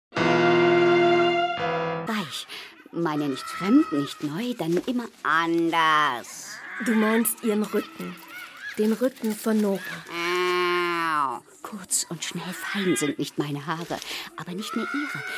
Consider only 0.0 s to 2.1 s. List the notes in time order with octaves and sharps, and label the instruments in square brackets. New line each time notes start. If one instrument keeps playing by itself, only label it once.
[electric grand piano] B1 G#2 E3 [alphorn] F4 [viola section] F5
[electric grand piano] G#1 B4 [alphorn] E3